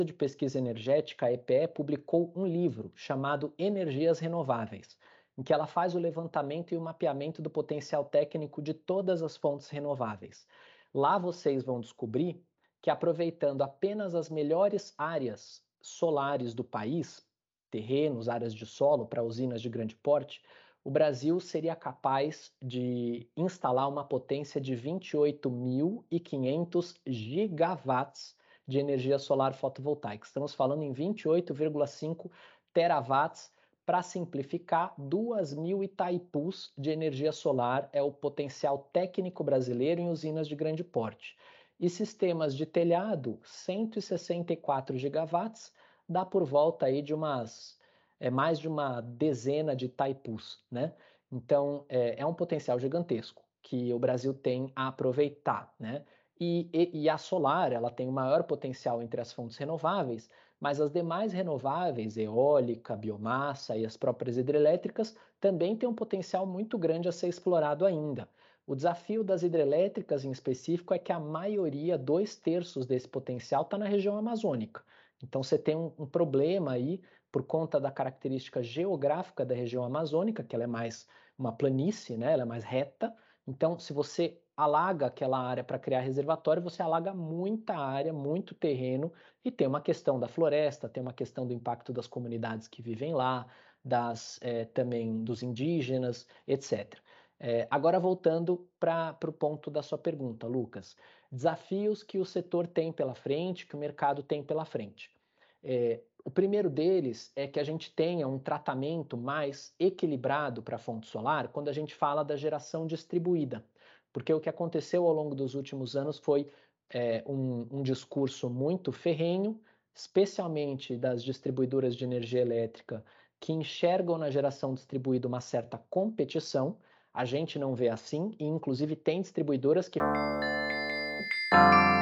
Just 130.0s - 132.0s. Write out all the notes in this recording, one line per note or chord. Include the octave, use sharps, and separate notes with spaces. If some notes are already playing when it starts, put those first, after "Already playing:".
Already playing: D2 D3 A3 D4
C7
A6
C7
C7
C7
F2 D3 G3 F4 A6
D6 D7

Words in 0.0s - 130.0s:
de pesquisa energética, EPE, publicou um livro chamado Energias Renováveis, em que ela faz o levantamento e o mapeamento do potencial técnico de todas as fontes renováveis. Lá vocês vão descobrir que, aproveitando apenas as melhores áreas solares do país, terrenos, áreas de solo para usinas de grande porte, o Brasil seria capaz de instalar uma potência de 28.500 gigawatts de energia solar fotovoltaica. Estamos falando em 28,5 terawatts. Para simplificar, 2 mil Itaipus de energia solar é o potencial técnico brasileiro em usinas de grande porte. E sistemas de telhado, 164 gigawatts, dá por volta aí de umas é mais de uma dezena de taipus, né? Então, é, é, um potencial gigantesco que o Brasil tem a aproveitar, né? E, e, e, a solar, ela tem o maior potencial entre as fontes renováveis, mas as demais renováveis, eólica, biomassa e as próprias hidrelétricas, também têm um potencial muito grande a ser explorado ainda. O desafio das hidrelétricas, em específico, é que a maioria, dois terços desse potencial, está na região amazônica. Então, você tem um, um problema aí por conta da característica geográfica da região amazônica, que ela é mais uma planície, né? ela é mais reta. Então, se você alaga aquela área para criar reservatório, você alaga muita área, muito terreno, e tem uma questão da floresta, tem uma questão do impacto das comunidades que vivem lá, das é, também dos indígenas, etc. É, eh, agora voltando para o ponto da sua pergunta, Lucas. Desafios que o setor tem pela frente, que o mercado tem pela frente. É, o primeiro deles é que a gente tenha um tratamento mais equilibrado para a fonte solar quando a gente fala da geração distribuída. Porque o que aconteceu ao longo dos últimos anos foi é, um, um discurso muito ferrenho, especialmente das distribuidoras de energia elétrica, que enxergam na geração distribuída uma certa competição. A gente não vê assim, e inclusive tem distribuidoras que